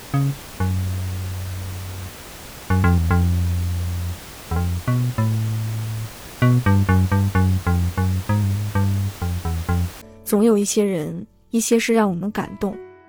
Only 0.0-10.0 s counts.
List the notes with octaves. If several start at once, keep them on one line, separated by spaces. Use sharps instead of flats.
C#3
F#2
F#2
F2
E2
F2
E2
F2
B2
A2
B2
G2
F#2
G2
F#2
F2
F#2
G#2
G2
G#2
G2
F2
E2
F2